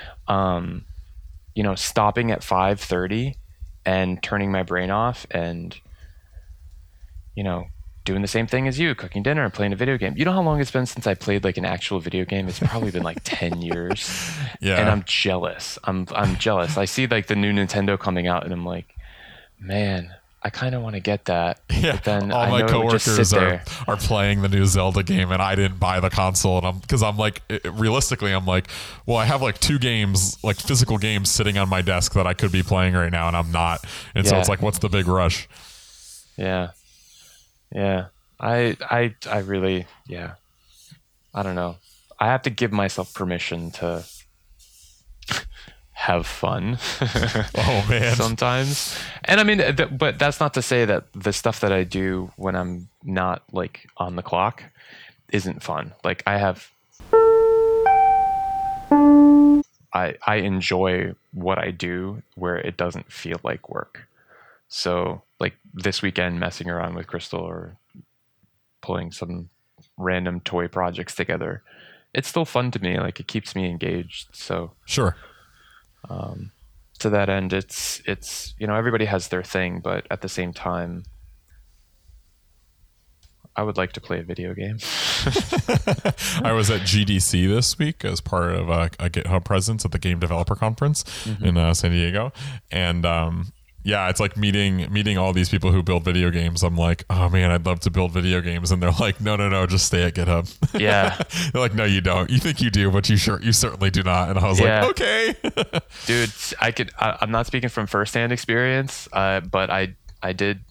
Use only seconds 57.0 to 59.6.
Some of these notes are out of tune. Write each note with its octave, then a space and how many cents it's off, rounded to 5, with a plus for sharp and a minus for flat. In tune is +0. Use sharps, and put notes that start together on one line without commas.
A4 +35
G5 -15
D4 -15